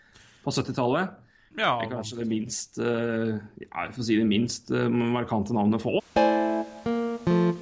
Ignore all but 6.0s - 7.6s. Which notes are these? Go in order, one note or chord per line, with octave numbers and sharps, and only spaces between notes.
A3 E4 C5 D5 G#5
A#3
F3 A3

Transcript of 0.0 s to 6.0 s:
på 70-tallet. Ja, Det er kanskje det minst eh, ja, si det minst eh, markante navnet for